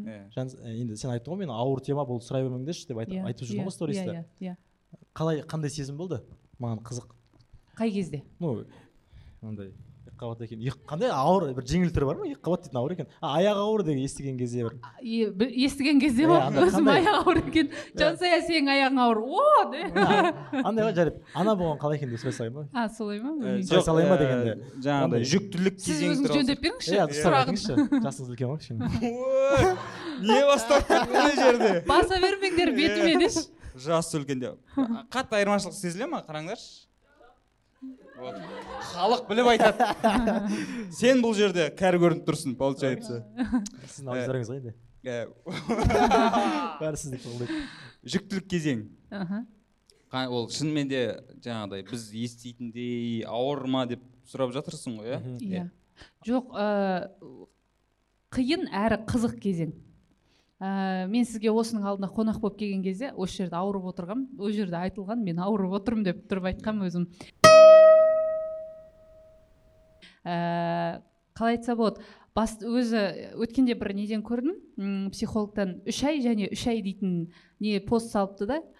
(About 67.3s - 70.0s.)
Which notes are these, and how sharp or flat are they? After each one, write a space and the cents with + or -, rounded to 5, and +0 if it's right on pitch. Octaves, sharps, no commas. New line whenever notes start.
D#5 +35